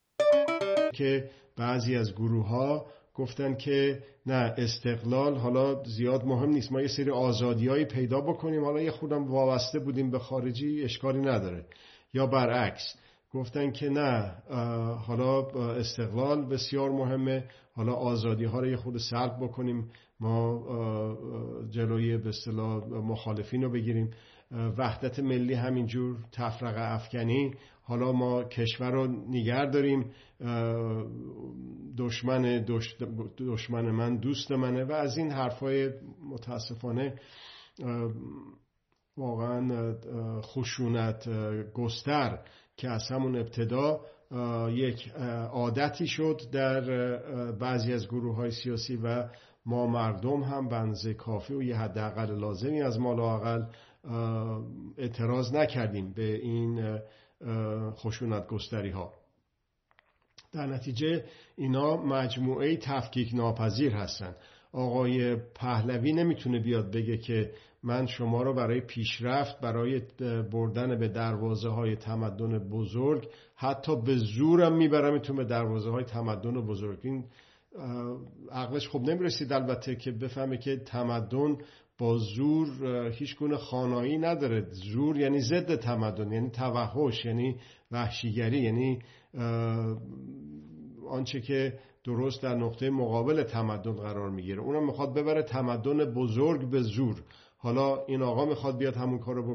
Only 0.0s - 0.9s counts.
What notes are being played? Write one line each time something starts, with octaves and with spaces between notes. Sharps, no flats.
D5
C#4
E4
G3
D#4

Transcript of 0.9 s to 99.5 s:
که بعضی از گروه ها گفتن که نه استقلال حالا زیاد مهم نیست. ما یه سری آزادیایی پیدا بکنیم. حالا یه خودم وابسته بودیم به خارجی اشکالی نداره. یا برعکس. گفتن که نه حالا استقلال بسیار مهمه حالا آزادی ها رو یه خود سلب بکنیم ما جلوی به اصطلاح مخالفین رو بگیریم. وحدت ملی همینجور تفرقه افکنی. حالا ما کشور رو نگر داریم. دشمن دشمن من دوست منه و از این حرفای متاسفانه واقعا خشونت گستر. که از همون ابتدا یک عادتی شد در بعضی از گروه های سیاسی و ما مردم هم بنزه کافی و یه حداقل لازمی از مال و اقل اعتراض نکردیم به این خشونت گستری ها در نتیجه اینا مجموعه تفکیک ناپذیر هستند آقای پهلوی نمی‌تونه بیاد بگه که من شما رو برای پیشرفت برای بردن به دروازه های تمدن بزرگ حتی به زورم میبرمتون به دروازه های تمدن بزرگ. این عقلش خوب نمی‌رسید البته که بفهمه که تمدن با زور هیچ گونه خانایی نداره. زور یعنی ضد تمدن یعنی توحش یعنی وحشیگری یعنی آنچه که درست در نقطه مقابل تمدن قرار می‌گیره. اونم می‌خواد ببره تمدن بزرگ به زور. حالا این آقا می‌خواد بیاد همون کارو